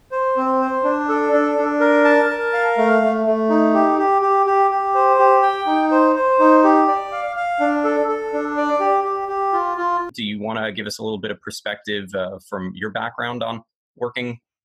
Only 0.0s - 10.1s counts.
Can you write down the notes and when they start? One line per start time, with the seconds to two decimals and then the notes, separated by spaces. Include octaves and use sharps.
0.12 C5
0.37 C4
0.61 C5
0.84 D4
1.09 A4
1.32 D4
1.58 D4
1.80 A#4
2.05 A5
2.29 A#4
2.53 F5
2.78 A3
3.02 A3
3.26 A3
3.50 D#4
3.74 G4
3.98 G4
4.22 G4
4.46 G4
4.71 G4
4.95 C5
5.19 G4
5.43 G5
5.66 D#4
5.91 C5
6.16 C5
6.40 D#4
6.64 G4
6.88 D5
7.12 F5
7.36 F5
7.60 D4
7.84 A4
8.08 A4
8.33 D4
8.57 D5
8.80 G4
9.04 G4
9.28 G4
9.53 F4
9.77 F4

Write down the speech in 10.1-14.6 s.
do you want to give us a little bit of perspective uh, from your background on working